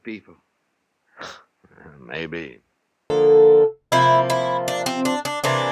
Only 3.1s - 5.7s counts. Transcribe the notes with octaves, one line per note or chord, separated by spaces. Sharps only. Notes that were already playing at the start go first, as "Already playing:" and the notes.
Already playing: D3 F3 A#3 A4
C3 F3 A#3 E4
E4
D4
C4
D4
D4
C3 E3 A#3 D4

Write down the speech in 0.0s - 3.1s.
people. Maybe.